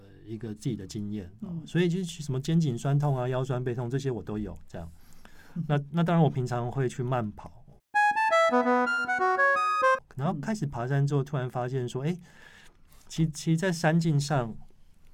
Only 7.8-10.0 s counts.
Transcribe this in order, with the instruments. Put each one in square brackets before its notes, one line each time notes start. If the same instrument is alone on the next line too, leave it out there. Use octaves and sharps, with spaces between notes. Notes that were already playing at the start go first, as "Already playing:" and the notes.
[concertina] G#5
A5
E5
B3
B3
F6
F#5
F#4
C#5
D#6
C5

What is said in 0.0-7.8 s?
一个自己的经验，所以就是什么肩颈酸痛啊、腰酸背痛这些我都有。这样，那那当然我平常会去慢跑，